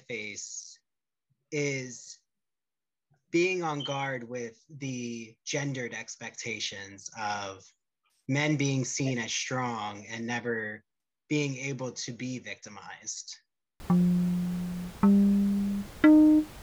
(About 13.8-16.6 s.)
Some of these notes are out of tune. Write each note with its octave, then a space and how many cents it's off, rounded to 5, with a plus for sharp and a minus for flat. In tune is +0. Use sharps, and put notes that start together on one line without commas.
F3 +30
G3 +35
D#4 -25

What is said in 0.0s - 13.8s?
face is being on guard with the gendered expectations of men being seen as strong and never being able to be victimized.